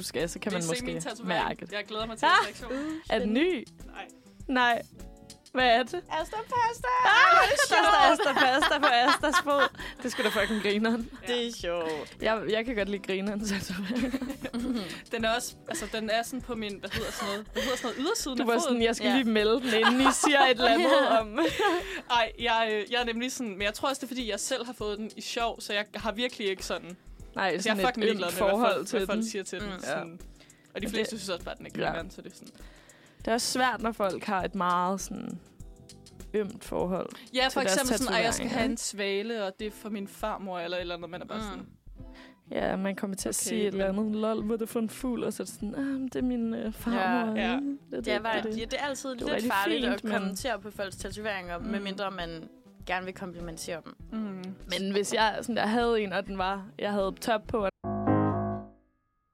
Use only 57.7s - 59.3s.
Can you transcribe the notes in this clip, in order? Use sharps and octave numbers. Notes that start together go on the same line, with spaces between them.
G#1
G#2 D#3 G#3 C4
G#1